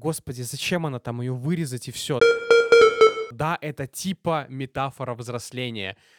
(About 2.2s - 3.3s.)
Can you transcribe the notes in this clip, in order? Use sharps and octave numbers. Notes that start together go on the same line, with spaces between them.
A#4
A#4
A#4
A4
A4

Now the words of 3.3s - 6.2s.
Да, это типа метафора взросления.